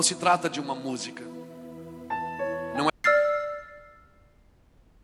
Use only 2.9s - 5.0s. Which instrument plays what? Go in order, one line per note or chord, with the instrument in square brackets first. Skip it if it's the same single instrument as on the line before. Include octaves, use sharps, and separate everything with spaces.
[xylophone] D5 E6 F6 A6 C7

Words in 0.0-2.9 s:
se trata de uma música. Não